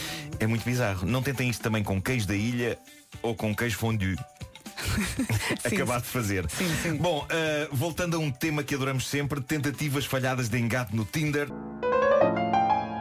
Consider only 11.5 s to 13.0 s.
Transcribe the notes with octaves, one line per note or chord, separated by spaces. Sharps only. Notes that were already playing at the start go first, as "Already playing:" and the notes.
Already playing: C#2 C#3 E3 A3
B4
C5
C#5
D5
A2 F3 A3 C#4 D#5
F5
G5
G#5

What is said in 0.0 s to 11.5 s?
é muito bizarro. Não tentem isto também com queijo da ilha ou com queijo fondue. Acabado de fazer. Bom, uh, voltando a um tema que adoramos sempre, tentativas falhadas de engate no Tinder.